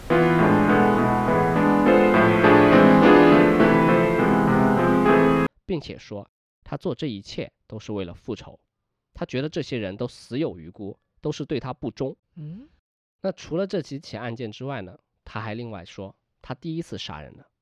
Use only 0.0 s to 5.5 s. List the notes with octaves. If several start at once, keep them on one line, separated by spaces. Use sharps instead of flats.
E3 B3 F4
A2 G#3 D4
B2 G#3 B3 E4 A4
B2 G#3 B3 E4
A2 E3 B3 E4 G#4
G#3 B3 D4
G#3 B3 F4 A4 C5
A2 F3 A3
A2 F3 A3 D4 G#4
E3 G#3 C4
E3 B3 D4 F4 G#4
D3 F3 A3
C3 E3 A3 E4 B4
F3 A3 E4 A4 C5
C3 E3 G#3 B3
C3 G#3 B3
F3 G#3 C4
E3 A3 C4 G#4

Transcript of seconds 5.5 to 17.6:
并且说他做这一切都是为了复仇。他觉得这些人都死有余辜，都是对他不忠。嗯，那除了这几起案件之外呢？他还另外说，他第一次杀人呢，